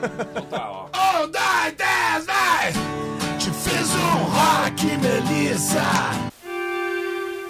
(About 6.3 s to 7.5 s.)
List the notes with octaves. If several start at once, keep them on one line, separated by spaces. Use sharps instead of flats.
F4 G4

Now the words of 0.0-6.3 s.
Então tá, ó. Um, dois, três, vai! Te fiz um rock, Melissa.